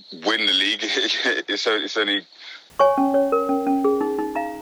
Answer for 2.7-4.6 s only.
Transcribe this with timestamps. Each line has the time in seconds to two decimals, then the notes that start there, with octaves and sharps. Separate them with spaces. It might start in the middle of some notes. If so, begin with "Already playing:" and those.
2.79 C#5 G#5 C#6
2.98 C#4
3.14 C#5
3.32 A#4
3.49 C#4
3.67 C#4
3.84 G#4
4.01 D#4
4.19 D#4
4.35 D#4 F5 A#5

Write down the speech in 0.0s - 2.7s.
win the league, it's, only